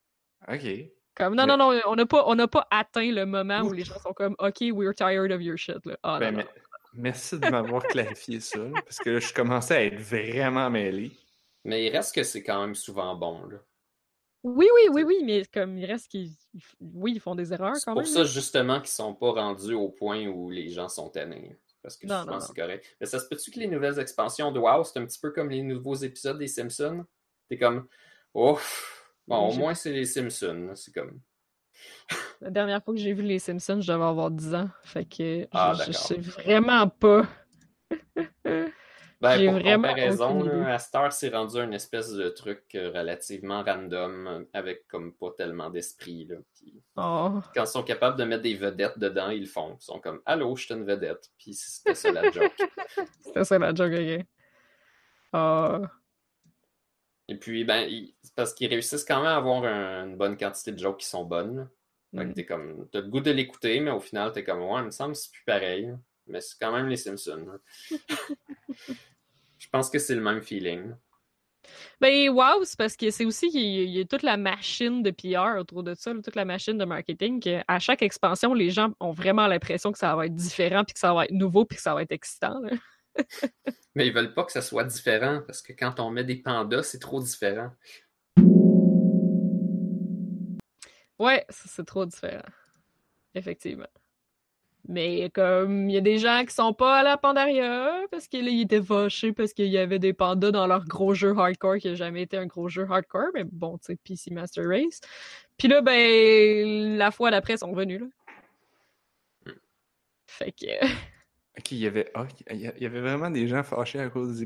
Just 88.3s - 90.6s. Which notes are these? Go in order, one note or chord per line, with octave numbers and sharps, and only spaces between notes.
F3 F#3 G#3 A#3 B3 C#4